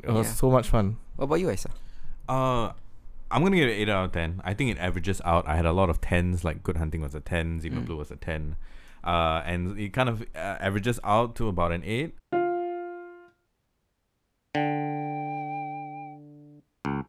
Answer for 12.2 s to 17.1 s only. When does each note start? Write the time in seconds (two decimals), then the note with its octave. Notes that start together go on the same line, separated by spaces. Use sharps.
12.32 F4
14.55 D3 G5
16.85 C#2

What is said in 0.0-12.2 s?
It was Yeah. so much fun. What about you, Isa? Uh, I'm gonna give it eight out of ten. I think it averages out. I had a lot of tens, like Good Hunting was a ten, Zima Mm. Blue was a ten, uh, and it kind of uh, averages out to about an eight.